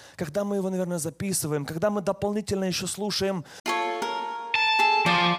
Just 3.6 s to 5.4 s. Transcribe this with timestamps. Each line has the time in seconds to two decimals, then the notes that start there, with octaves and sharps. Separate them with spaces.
3.66 F4 A4 C#5
4.02 A#4
4.55 A5
4.79 G#4 A4
5.06 F3 D5